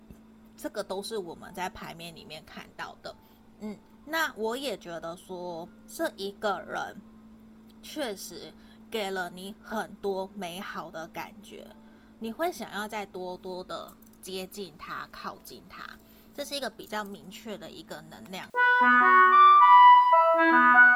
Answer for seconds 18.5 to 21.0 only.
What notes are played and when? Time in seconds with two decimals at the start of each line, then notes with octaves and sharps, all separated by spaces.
18.56 B4
18.82 B3
19.02 F#4
19.32 D6
19.61 B5
19.94 B5
20.13 E5
20.37 E4
20.52 B3
20.74 F#5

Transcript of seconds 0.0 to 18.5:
这个都是我们在牌面里面看到的，嗯。那我也觉得说，这一个人确实给了你很多美好的感觉，你会想要再多多的接近他、靠近他，这是一个比较明确的一个能量。